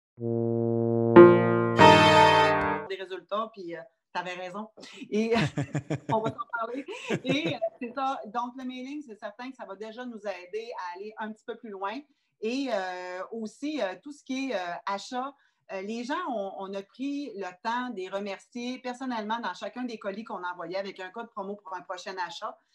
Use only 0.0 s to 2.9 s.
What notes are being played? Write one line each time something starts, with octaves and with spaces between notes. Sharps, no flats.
A#2
F3
G2 D#3 A4 D#5 A#5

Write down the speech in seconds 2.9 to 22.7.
des résultats, puis avais raison. Et on va t'en parler. Et euh, c'est ça. Donc, le mailing, c'est certain que ça va déjà nous aider à aller un petit peu plus loin. Et euh, aussi, euh, tout ce qui est achat, les gens, on, a pris le temps de les remercier personnellement dans chacun des colis qu'on envoyait avec un code promo pour un prochain achat.